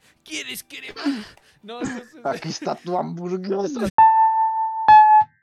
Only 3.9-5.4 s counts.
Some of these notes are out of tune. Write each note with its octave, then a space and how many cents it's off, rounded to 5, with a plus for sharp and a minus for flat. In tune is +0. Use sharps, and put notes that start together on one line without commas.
A5 +15
A5 -45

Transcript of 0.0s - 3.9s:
¿Quieres crema? No, entonces, Aquí está tu hamburguesa.